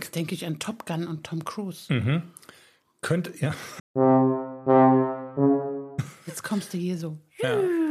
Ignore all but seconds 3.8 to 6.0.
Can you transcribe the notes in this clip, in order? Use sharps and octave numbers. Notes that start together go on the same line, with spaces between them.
C3
C3
C#3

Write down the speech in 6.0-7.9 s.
Jetzt kommst du hier so. Ja,